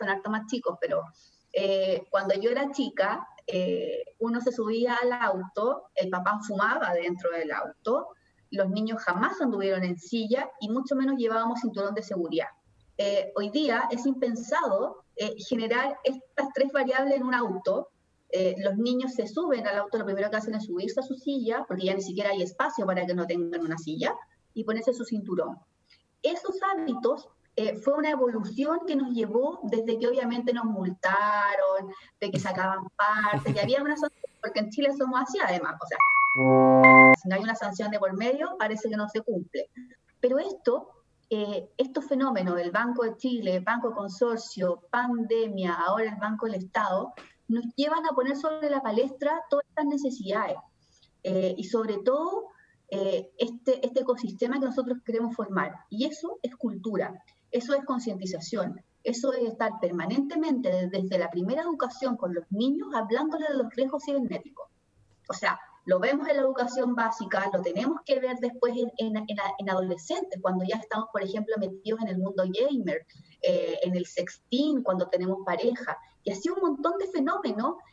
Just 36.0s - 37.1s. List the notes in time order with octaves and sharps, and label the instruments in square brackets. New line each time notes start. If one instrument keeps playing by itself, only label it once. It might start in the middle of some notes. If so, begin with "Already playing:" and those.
Already playing: [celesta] C#6 C#7
[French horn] C3
[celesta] C6 C7